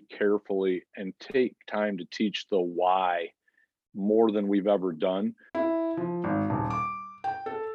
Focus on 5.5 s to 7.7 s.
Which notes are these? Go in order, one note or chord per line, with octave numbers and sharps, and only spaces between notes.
E4
F3
G#1
D#1
D6
G5
A4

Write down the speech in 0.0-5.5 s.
carefully and take time to teach the why more than we've ever done